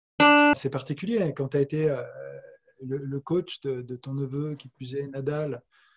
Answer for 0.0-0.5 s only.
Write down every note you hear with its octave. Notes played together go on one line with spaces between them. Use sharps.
D4